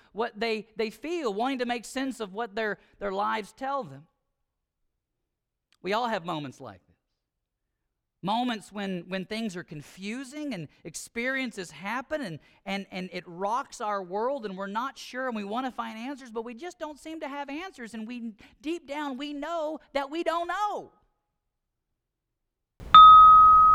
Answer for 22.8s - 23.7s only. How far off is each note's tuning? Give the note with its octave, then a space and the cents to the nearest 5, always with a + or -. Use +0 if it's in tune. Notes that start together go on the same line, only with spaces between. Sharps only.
D#6 +25